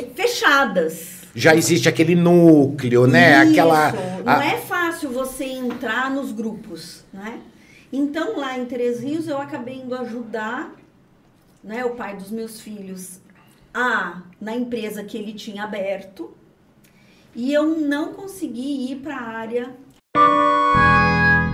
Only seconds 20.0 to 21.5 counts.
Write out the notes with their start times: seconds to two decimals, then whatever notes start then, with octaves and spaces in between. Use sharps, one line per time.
20.15 D4 B4 C#6
20.74 E1 G#4 G#5